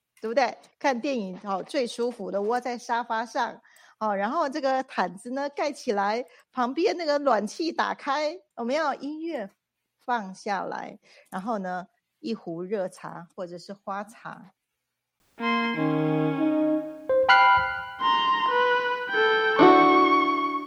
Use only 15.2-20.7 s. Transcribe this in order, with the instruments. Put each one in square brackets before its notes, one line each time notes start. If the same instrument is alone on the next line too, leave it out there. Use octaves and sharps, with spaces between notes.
[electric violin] A#3 C6
[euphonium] D#3 [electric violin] C#4
[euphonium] D#4
[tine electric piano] C5
G5 B5 F6 F#6 C7
[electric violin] A#5 C6
B4
A4 G5
[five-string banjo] D4 E4 F#4 [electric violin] C#6